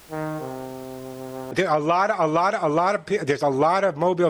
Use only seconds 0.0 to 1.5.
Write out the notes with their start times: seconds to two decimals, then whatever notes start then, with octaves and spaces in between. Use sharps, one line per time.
0.11 D#3
0.41 C3